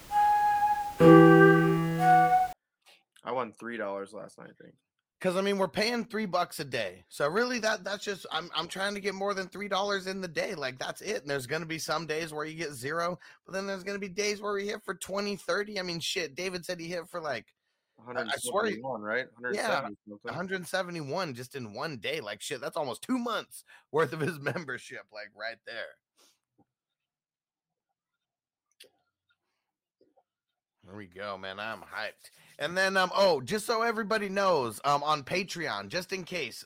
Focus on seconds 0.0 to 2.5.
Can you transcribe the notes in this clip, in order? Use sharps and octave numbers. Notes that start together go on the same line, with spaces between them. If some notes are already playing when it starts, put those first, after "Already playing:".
G#5
E3 G4
F#5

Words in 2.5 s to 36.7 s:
I won three dollars last night. I think. Because I mean, we're paying three bucks a day, so really that that's just I'm I'm trying to get more than three dollars in the day. Like that's it. And there's gonna be some days where you get zero, but then there's gonna be days where we hit for 20, 30. I mean, shit. David said he hit for like 171, right? 170 something. 171 just in one day. Like shit, that's almost two months worth of his membership. Like right there. There we go, man. I'm hyped. And then um oh, just so everybody knows, um on Patreon, just in case.